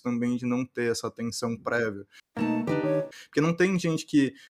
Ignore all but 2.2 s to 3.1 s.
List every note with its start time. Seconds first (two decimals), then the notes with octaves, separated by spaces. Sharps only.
2.37 B2 A3 A#3 D#4 A5
2.67 D3 D4 D#4 G4 B4
2.83 D#3 C#5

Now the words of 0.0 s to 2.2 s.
também de não ter essa atenção prévia.